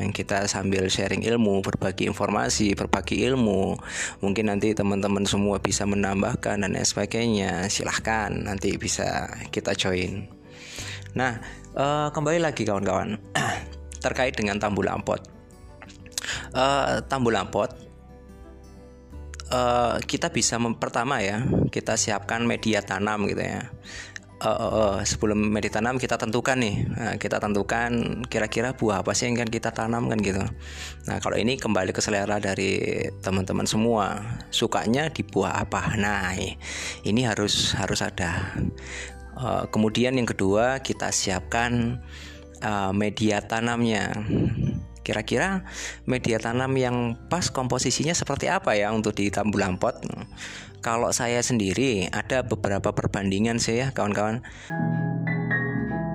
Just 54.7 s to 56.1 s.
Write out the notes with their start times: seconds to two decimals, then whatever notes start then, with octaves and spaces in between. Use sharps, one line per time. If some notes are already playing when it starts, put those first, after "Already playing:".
Already playing: E3 G#6
54.79 E1
54.95 C#3
55.11 E3
55.27 E2 A6 B6
55.43 E1
55.51 G#6 A#6
55.59 C#3
55.75 C#2
55.91 E3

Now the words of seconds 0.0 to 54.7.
Kita sambil sharing ilmu, berbagi informasi, berbagi ilmu. Mungkin nanti teman-teman semua bisa menambahkan dan sebagainya. Silahkan nanti bisa kita join. Nah, uh, kembali lagi kawan-kawan terkait dengan tambu lampot uh, tambu lampot. Uh, kita bisa pertama ya kita siapkan media tanam gitu ya. Uh, uh, uh, sebelum media tanam kita tentukan nih. Nah, kita tentukan kira-kira buah apa sih yang akan kita tanam kan gitu. Nah kalau ini kembali ke selera dari teman-teman semua sukanya di buah apa? Nah ini harus harus ada. Uh, kemudian yang kedua kita siapkan uh, media tanamnya Kira-kira media tanam yang pas komposisinya seperti apa ya untuk di tambu lampot? Kalau saya sendiri ada beberapa perbandingan sih ya kawan-kawan.